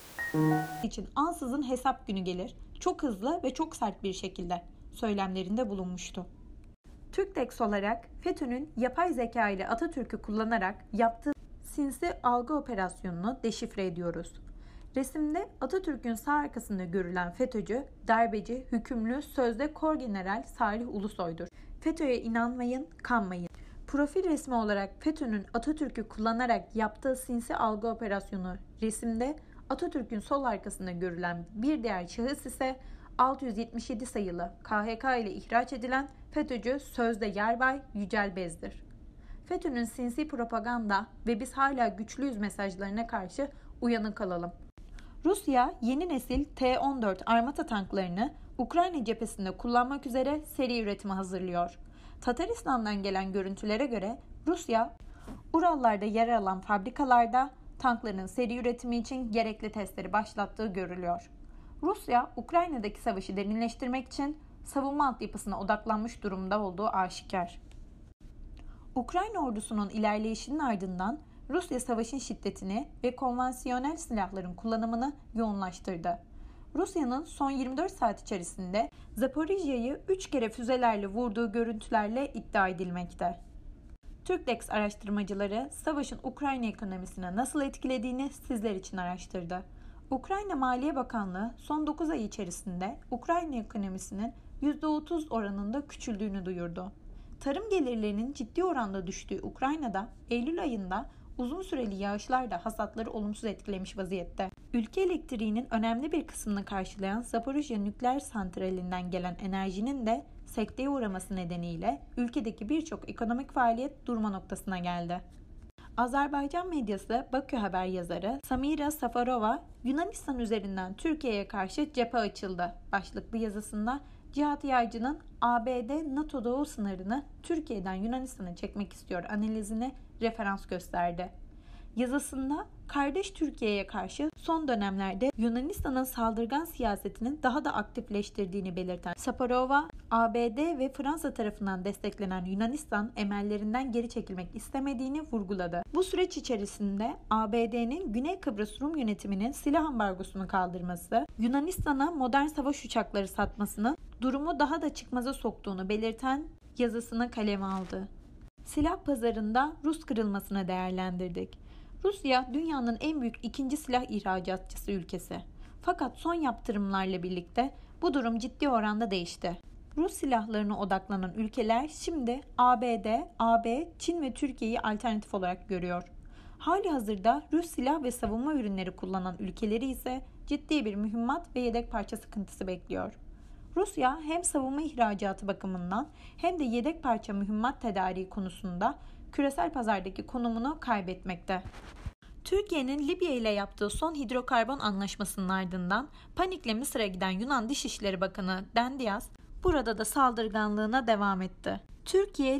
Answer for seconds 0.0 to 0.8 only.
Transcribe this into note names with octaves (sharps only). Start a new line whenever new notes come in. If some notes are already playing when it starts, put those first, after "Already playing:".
A#6
D#3
F#5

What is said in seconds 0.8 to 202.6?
için ansızın hesap günü gelir, çok hızlı ve çok sert bir şekilde söylemlerinde bulunmuştu. TÜRKDEX olarak FETÖ'nün yapay zeka ile Atatürk'ü kullanarak yaptığı sinsi algı operasyonunu deşifre ediyoruz. Resimde Atatürk'ün sağ arkasında görülen FETÖ'cü, darbeci, hükümlü, sözde kor general Salih Ulusoy'dur. FETÖ'ye inanmayın, kanmayın. Profil resmi olarak FETÖ'nün Atatürk'ü kullanarak yaptığı sinsi algı operasyonu resimde Atatürk'ün sol arkasında görülen bir diğer şahıs ise 677 sayılı KHK ile ihraç edilen FETÖ'cü sözde Yerbay Yücel Bez'dir. FETÖ'nün sinsi propaganda ve biz hala güçlüyüz mesajlarına karşı uyanık kalalım. Rusya yeni nesil T-14 armata tanklarını Ukrayna cephesinde kullanmak üzere seri üretime hazırlıyor. Tataristan'dan gelen görüntülere göre Rusya, Urallarda yer alan fabrikalarda tankların seri üretimi için gerekli testleri başlattığı görülüyor. Rusya, Ukrayna'daki savaşı derinleştirmek için savunma altyapısına odaklanmış durumda olduğu aşikar. Ukrayna ordusunun ilerleyişinin ardından Rusya savaşın şiddetini ve konvansiyonel silahların kullanımını yoğunlaştırdı. Rusya'nın son 24 saat içerisinde Zaporijya'yı 3 kere füzelerle vurduğu görüntülerle iddia edilmekte. Türklex araştırmacıları savaşın Ukrayna ekonomisine nasıl etkilediğini sizler için araştırdı. Ukrayna Maliye Bakanlığı son 9 ay içerisinde Ukrayna ekonomisinin %30 oranında küçüldüğünü duyurdu. Tarım gelirlerinin ciddi oranda düştüğü Ukrayna'da Eylül ayında uzun süreli yağışlar da hasatları olumsuz etkilemiş vaziyette. Ülke elektriğinin önemli bir kısmını karşılayan Zaporijya nükleer santralinden gelen enerjinin de sekteye uğraması nedeniyle ülkedeki birçok ekonomik faaliyet durma noktasına geldi. Azerbaycan medyası Bakü Haber yazarı Samira Safarova Yunanistan üzerinden Türkiye'ye karşı cephe açıldı başlıklı yazısında Cihat Yaycı'nın ABD NATO doğu sınırını Türkiye'den Yunanistan'a çekmek istiyor analizine referans gösterdi. Yazısında kardeş Türkiye'ye karşı son dönemlerde Yunanistan'ın saldırgan siyasetinin daha da aktifleştirdiğini belirten Saparova, ABD ve Fransa tarafından desteklenen Yunanistan emellerinden geri çekilmek istemediğini vurguladı. Bu süreç içerisinde ABD'nin Güney Kıbrıs Rum yönetiminin silah ambargosunu kaldırması, Yunanistan'a modern savaş uçakları satmasının durumu daha da çıkmaza soktuğunu belirten yazısını kaleme aldı. Silah pazarında Rus kırılmasına değerlendirdik. Rusya dünyanın en büyük ikinci silah ihracatçısı ülkesi. Fakat son yaptırımlarla birlikte bu durum ciddi oranda değişti. Rus silahlarına odaklanan ülkeler şimdi ABD, AB, Çin ve Türkiye'yi alternatif olarak görüyor. Hali hazırda Rus silah ve savunma ürünleri kullanan ülkeleri ise ciddi bir mühimmat ve yedek parça sıkıntısı bekliyor. Rusya hem savunma ihracatı bakımından hem de yedek parça mühimmat tedariği konusunda küresel pazardaki konumunu kaybetmekte. Türkiye'nin Libya ile yaptığı son hidrokarbon anlaşmasının ardından panikle Mısır'a giden Yunan Dışişleri Bakanı Dendias burada da saldırganlığına devam etti. Türkiye,